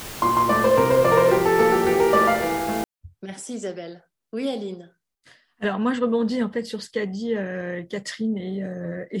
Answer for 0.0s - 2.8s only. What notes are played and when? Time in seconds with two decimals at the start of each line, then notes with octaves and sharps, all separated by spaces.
0.22 A#2 C6
0.37 C6
0.49 A3 D5
0.64 C5
0.77 C3 A#4
0.90 C5
1.04 F3 D5
1.12 A#4
1.17 C5
1.31 F3 G4
1.46 A4
1.59 A#3 A4
1.72 G4
1.86 E3 G4
2.00 A#4
2.13 A3 D5
2.27 F5
2.41 E3
2.68 A3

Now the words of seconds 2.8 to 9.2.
Merci Isabelle. Oui Aline. Alors moi je rebondis en fait sur ce qu'a dit euh, Catherine et, euh, et